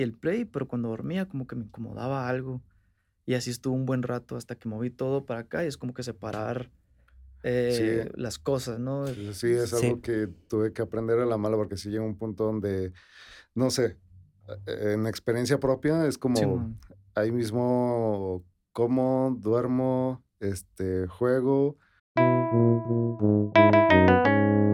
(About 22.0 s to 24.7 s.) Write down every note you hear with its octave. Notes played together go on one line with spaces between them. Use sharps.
B2 E4
A#2
A#2
G#2
G#2 E4
E4
F#2 D#4
B3
G#2 C#4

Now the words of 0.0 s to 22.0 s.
y el play, pero cuando dormía como que me incomodaba algo. Y así estuvo un buen rato hasta que moví todo para acá y es como que separar eh, las cosas, ¿no? Sí, es Sí. algo que tuve que aprender a la mala porque sí llega un punto donde, no sé, eh, en experiencia propia es como ahí mismo como duermo, este, juego,